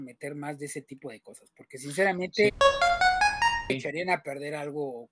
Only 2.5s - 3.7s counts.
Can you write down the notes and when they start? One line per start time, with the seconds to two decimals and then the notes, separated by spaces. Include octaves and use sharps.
2.61 C#5
2.82 F5
3.01 F#5
3.21 G#5
3.42 A#5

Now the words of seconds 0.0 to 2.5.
meter más de ese tipo de cosas, porque sinceramente